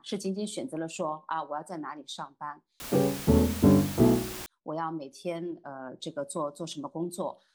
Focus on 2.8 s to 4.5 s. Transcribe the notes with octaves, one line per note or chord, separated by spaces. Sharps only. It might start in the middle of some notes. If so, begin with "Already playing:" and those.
C#3 G3 C#4 G4 B4
E1 E2 B2 A3 C#4
G1 G2 D3 G3 C#4
B1 B2 A3 E4